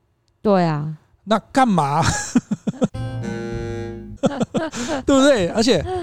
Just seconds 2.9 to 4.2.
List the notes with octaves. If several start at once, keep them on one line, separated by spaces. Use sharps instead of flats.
A#1 A2 E3 C4
A#2 F3 G3 G#3
G#1 G#2